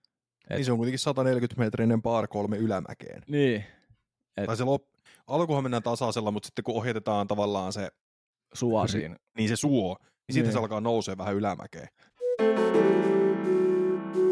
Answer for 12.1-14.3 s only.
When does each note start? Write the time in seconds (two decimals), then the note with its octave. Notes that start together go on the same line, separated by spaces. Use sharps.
12.21 B4
12.38 A3 C4 A4
12.56 F#3 A3 A4
12.74 E3 G3 A4
12.84 G4
12.93 F#4
13.02 G4
13.45 F#4
14.15 F#4